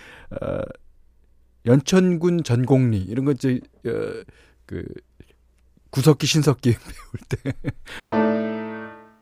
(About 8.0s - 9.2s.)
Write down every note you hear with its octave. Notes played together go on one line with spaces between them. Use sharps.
A2 A3 D#4 A4 D5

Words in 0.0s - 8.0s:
어, 연천군 전곡리 이런 거 이제 어, 그 구석기 신석기 배울 때